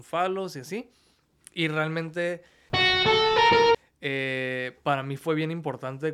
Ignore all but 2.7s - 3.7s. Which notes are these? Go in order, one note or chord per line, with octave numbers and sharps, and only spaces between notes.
F#4
A4
A#4
A#4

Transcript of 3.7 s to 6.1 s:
eh, para mí fue bien importante